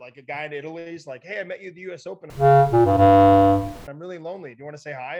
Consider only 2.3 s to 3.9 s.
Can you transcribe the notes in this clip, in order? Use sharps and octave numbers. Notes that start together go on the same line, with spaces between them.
C#3
A#2
G2
G2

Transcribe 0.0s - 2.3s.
Like a guy in Italy is like, Hey, I met you at the US Open.